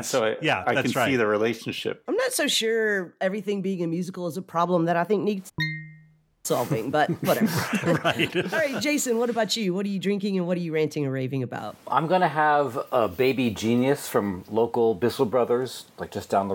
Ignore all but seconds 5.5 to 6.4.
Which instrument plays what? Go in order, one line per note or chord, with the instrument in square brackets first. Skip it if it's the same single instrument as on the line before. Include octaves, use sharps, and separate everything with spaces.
[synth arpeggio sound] D#3 A#6 C7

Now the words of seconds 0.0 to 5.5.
And so I, yeah, I can right. see the relationship. I'm not so sure everything being a musical is a problem that I think needs